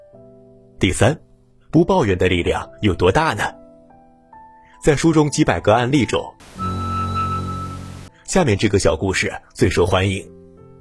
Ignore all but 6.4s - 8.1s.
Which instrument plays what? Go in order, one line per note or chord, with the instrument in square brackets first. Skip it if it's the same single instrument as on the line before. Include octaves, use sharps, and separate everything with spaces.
[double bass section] F#1 [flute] E6